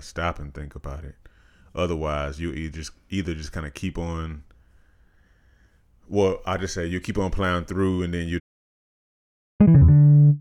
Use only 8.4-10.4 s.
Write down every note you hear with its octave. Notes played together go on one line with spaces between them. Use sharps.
G#3
E3
C#3
E2
D3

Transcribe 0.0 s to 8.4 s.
of stop and think about it. Otherwise, you either just either just kind of keep on well, I just say you keep on plowing through, and then you